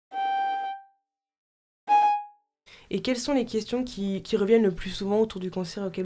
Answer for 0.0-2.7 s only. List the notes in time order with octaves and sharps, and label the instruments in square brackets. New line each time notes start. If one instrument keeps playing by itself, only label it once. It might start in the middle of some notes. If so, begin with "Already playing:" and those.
[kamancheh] G5
G#5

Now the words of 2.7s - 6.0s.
Et quelles sont les questions qui, qui reviennent le plus souvent autour du cancer auxquelles